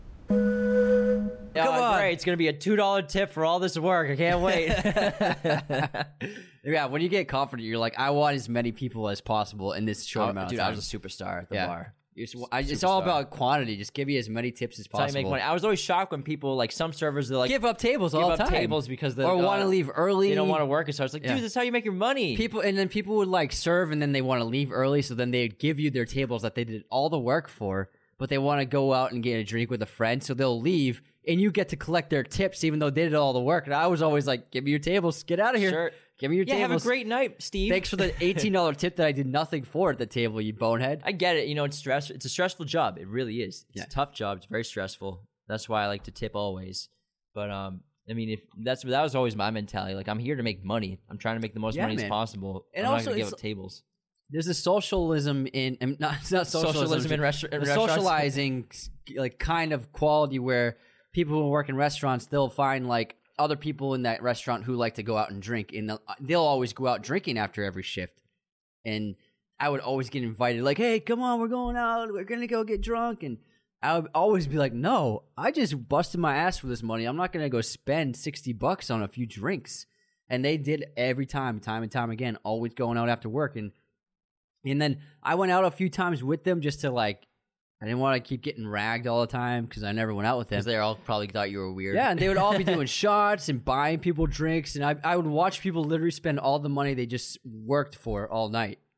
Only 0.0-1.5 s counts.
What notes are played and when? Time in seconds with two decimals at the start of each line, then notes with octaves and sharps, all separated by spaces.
0.30 G#3 B4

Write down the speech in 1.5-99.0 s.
Yeah, Come on. great. It's gonna be a two dollar tip for all this work. I can't wait. Yeah, when you get confident, you're like, I want as many people as possible in this short Oh, amount dude, of I time. was a superstar at the yeah. bar. It's, I- it's all about quantity. Just give me as many tips as That's how you possible. make money. I was always shocked when people like some servers they're like give up tables give all up the time. tables because they or want to uh, leave early. They don't want to work. and So I was like, dude, this is how you make your money. People and then people would like serve and then they want to leave early, so then they'd give you their tables that they did all the work for, but they want to go out and get a drink with a friend, so they'll leave and you get to collect their tips even though they did all the work. And I was always like, "Give me your tables, get out of here, Sure. Give me your yeah, tables." have a great night, Steve. Thanks for the eighteen dollar tip that I did nothing for at the table, you bonehead. I get it. You know, it's stress. It's a stressful job. It really is. It's Yeah. a tough job. It's very stressful. That's why I like to tip always. But um, I mean, if that's that was always my mentality. Like I'm here to make money. I'm trying to make the most Yeah, money man. as possible. And I'm also not give up tables. There's a socialism in, not, it's not socialism, Socialism in restau- in restaurants? socializing like kind of quality where people who work in restaurants they'll find like other people in that restaurant who like to go out and drink, and they'll, they'll always go out drinking after every shift. And I would always get invited, like, "Hey, come on, we're going out. We're gonna go get drunk." And I would always be like, "No, I just busted my ass for this money. I'm not gonna go spend sixty bucks on a few drinks." And they did every time, time and time again, always going out after work. And and then I went out a few times with them just to like, I didn't want to keep getting ragged all the time because I never went out with them. Because they all probably thought you were weird. Yeah, and they would all be doing shots and buying people drinks, and I I would watch people literally spend all the money they just worked for all night,